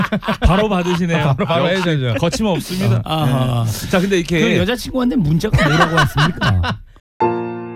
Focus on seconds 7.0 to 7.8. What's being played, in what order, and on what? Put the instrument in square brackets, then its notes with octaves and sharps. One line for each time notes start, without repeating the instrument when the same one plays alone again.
[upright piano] A#2 F3 A#3 F4 A5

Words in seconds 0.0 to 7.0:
바로 받으시네요. 바로 바로 해야죠. 거침없습니다. 아하. 네. 자 근데 그 이렇게 여자친구한테 문자가 뭐라고 왔습니까?